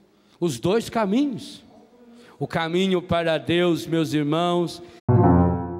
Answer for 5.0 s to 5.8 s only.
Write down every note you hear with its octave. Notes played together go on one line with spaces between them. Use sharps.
B2
F3
F2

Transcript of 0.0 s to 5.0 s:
os dois caminhos. O caminho para Deus, meus irmãos,